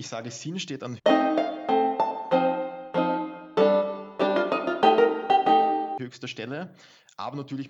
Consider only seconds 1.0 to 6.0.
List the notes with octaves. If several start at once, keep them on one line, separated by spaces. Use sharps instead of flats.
A3 C4 D#4 D#5
F5
A3 C4
A5
F3 C4 D#4 C5
F3 C4 D#4
G3 D4 A4
G3 D4 G4
F4
D#4
F4
A3 D#4 G4
A#4
G4
A3 D#4 G4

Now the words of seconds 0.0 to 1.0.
ich sage, Sinn steht an